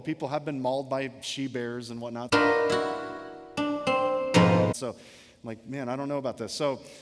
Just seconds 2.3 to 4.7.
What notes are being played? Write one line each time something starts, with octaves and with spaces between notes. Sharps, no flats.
D4 D#4 F4 F#4 A#4 B4
E4 F#4
D4
C4
F2 G#2 B2 F3 D#4 B4